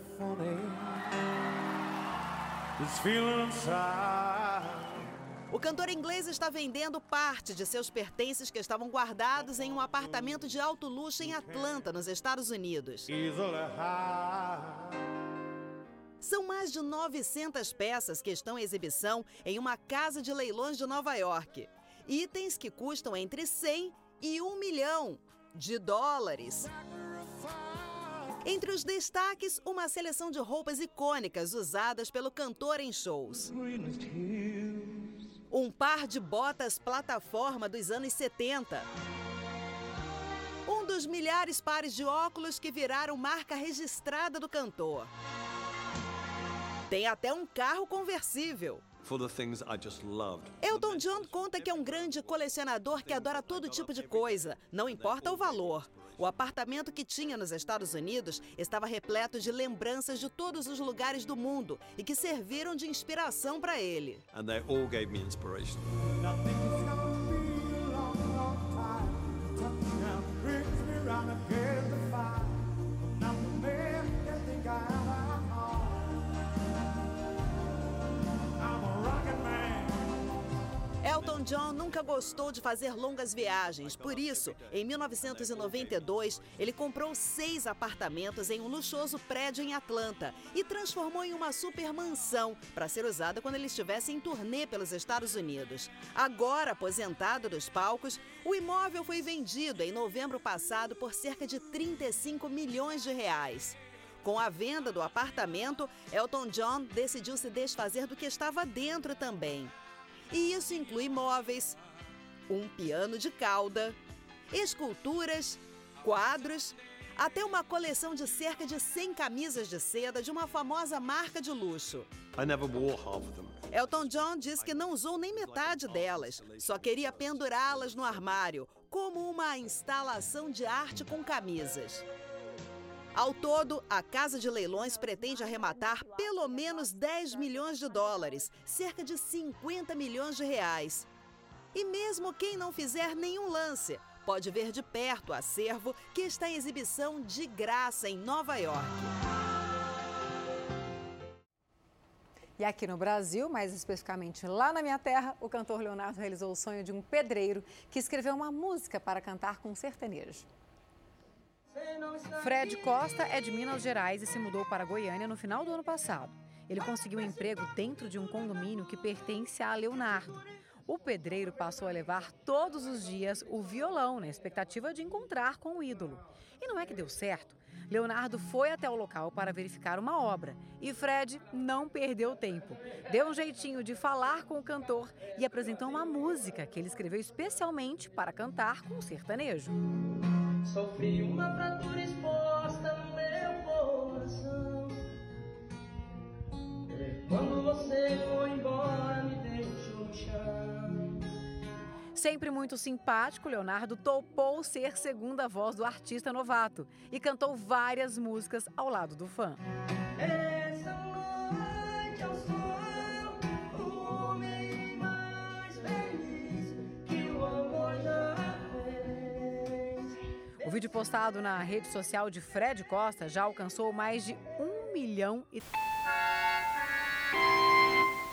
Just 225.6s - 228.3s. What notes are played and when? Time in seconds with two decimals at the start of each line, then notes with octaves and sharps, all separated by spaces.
225.75 A5
226.06 F#4 C#5 F5
226.75 C#4 D4 C#5
227.34 E4 G4 C6